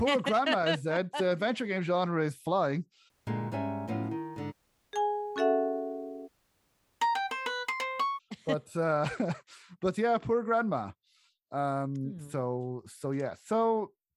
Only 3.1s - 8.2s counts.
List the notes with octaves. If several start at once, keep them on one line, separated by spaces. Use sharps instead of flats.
G2 A#2 D3 G#3
G#2 G3 C#4 E5 G#5
A2 F3 F#3 B3 C#4 F4
D#3
G#2 D3
G#4 G#5
C#4 F#4 A4 E5 F#5
A#5
G5
C5
B4
C6
C5
C#6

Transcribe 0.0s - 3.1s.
poor grandma is dead. The adventure game genre is flying,